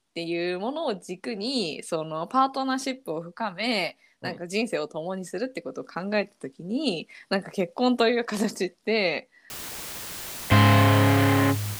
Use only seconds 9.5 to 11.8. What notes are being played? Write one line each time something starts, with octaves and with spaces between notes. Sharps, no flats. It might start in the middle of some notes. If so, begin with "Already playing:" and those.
G#2 C#3 C5